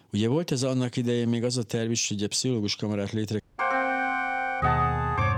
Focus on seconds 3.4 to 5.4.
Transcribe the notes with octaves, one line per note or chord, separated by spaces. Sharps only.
A#3 C5 F#5 G5
C4
D#2 B2 G#4 D#5 F#5 A5
F2 G#2 C3 C5 C#5 D6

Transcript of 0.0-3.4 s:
Ugye volt ez annak idején még az a terv is, hogy egy pszichológus kamerát létre